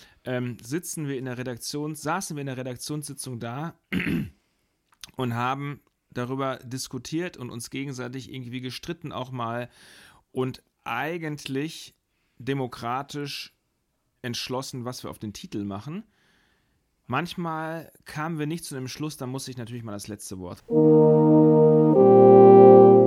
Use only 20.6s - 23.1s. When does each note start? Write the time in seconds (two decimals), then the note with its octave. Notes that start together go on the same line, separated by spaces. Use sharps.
20.71 D#3 A#3 D#4 A#4
21.93 A#2 G3 C4 G4 C5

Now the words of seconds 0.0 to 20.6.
ähm, sitzen wir in der Redaktion, saßen wir in der Redaktionssitzung da und haben darüber diskutiert und uns gegenseitig irgendwie gestritten auch mal und eigentlich demokratisch entschlossen, was wir auf den Titel machen. Manchmal kamen wir nicht zu einem Schluss, da musste ich natürlich mal das letzte Wort